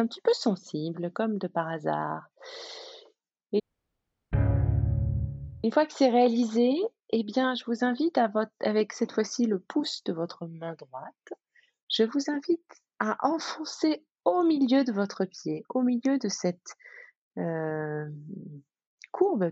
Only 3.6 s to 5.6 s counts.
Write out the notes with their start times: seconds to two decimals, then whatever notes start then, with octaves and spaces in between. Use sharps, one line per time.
4.33 E1 C#2 G#2 C#3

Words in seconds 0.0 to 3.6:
un petit peu sensible, comme de par hasard. Et